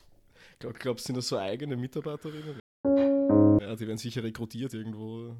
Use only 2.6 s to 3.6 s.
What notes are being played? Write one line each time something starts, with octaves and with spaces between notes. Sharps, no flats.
C#4
G#2